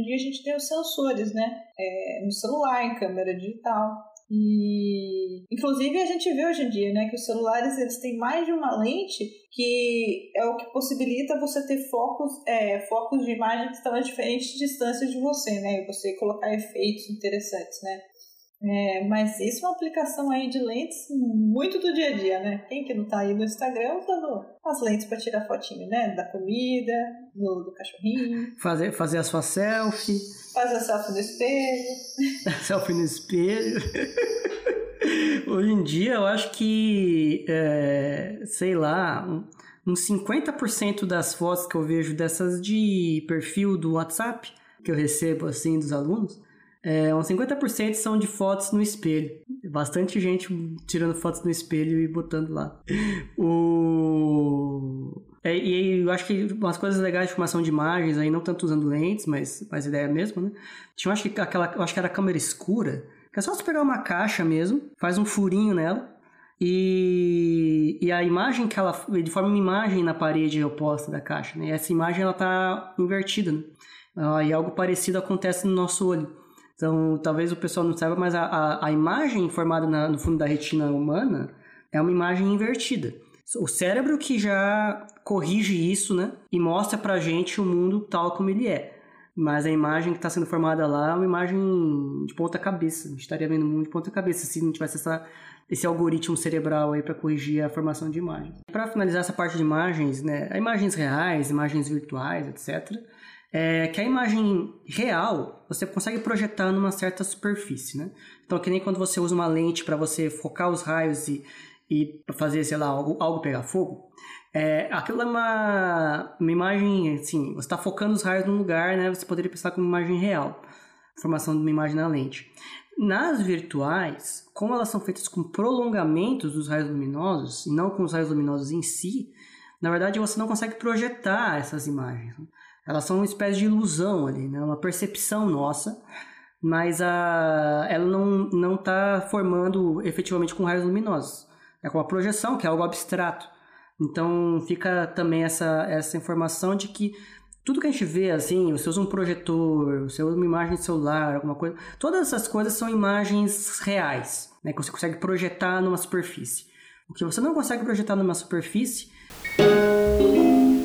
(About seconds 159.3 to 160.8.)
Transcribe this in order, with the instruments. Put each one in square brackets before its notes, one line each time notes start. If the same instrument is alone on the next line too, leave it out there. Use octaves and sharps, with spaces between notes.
[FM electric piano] A#6 C#7
[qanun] G#3 F#5
[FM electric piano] C2
C#4 G4 G#4
C4 E4 F5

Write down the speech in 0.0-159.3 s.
dia a gente tem os sensores, né? É, no celular, em câmera digital. E inclusive a gente vê hoje em dia, né, que os celulares eles têm mais de uma lente que é o que possibilita você ter focos, é, focos de imagem que estão a diferentes distâncias de você, né, e você colocar efeitos interessantes, né. É, mas isso é uma aplicação aí de lentes muito do dia a dia, né? Quem que não tá aí no Instagram usando as lentes para tirar fotinho, né? Da comida, do, do cachorrinho. Fazer, fazer a sua selfie. Fazer a selfie no espelho. selfie no espelho. Hoje em dia eu acho que, é, sei lá, uns 50% das fotos que eu vejo dessas de perfil do WhatsApp que eu recebo assim dos alunos é, uns 50% são de fotos no espelho. Bastante gente tirando fotos no espelho e botando lá. O... É, e eu acho que umas coisas legais de formação de imagens aí, não tanto usando lentes, mas, mas ideia a mesma, né? Tinha, acho que aquela, acho que era câmera escura, que é só você pegar uma caixa mesmo, faz um furinho nela, e, e a imagem que ela. Ele forma uma imagem na parede oposta da caixa, né? E essa imagem ela tá invertida, né? Ah, e algo parecido acontece no nosso olho. Então, talvez o pessoal não saiba, mas a, a, a imagem formada na, no fundo da retina humana é uma imagem invertida. O cérebro que já corrige isso, né? E mostra pra gente o mundo tal como ele é. Mas a imagem que está sendo formada lá é uma imagem de ponta cabeça. A gente estaria vendo o mundo de ponta cabeça se não tivesse essa, esse algoritmo cerebral aí para corrigir a formação de imagens. Para finalizar essa parte de imagens, né? Imagens reais, imagens virtuais, etc é que a imagem real você consegue projetar numa certa superfície, né? Então, que nem quando você usa uma lente para você focar os raios e, e fazer, sei lá, algo, algo pegar fogo, é, aquilo é uma, uma imagem, assim, você está focando os raios num lugar, né? Você poderia pensar como uma imagem real, formação de uma imagem na lente. Nas virtuais, como elas são feitas com prolongamentos dos raios luminosos e não com os raios luminosos em si, na verdade você não consegue projetar essas imagens. Né? Elas são uma espécie de ilusão ali, né? Uma percepção nossa, mas a, ela não não está formando efetivamente com raios luminosos. É com a projeção, que é algo abstrato. Então fica também essa, essa informação de que tudo que a gente vê, assim, você usa um projetor, você usa uma imagem de celular, alguma coisa, todas essas coisas são imagens reais, né, que você consegue projetar numa superfície. O que você não consegue projetar numa superfície,